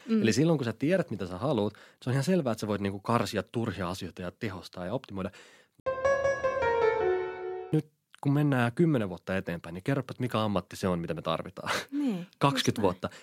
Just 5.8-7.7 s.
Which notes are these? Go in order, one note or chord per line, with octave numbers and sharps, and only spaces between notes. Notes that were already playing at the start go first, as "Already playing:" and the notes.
C5
C#5
C#5
C5
A#4
A4
F#4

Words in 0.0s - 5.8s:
Mm. Eli silloin, kun sä tiedät, mitä sä haluat, se on ihan selvää, että sä voit niin kuin karsia turhia asioita ja tehostaa ja optimoida.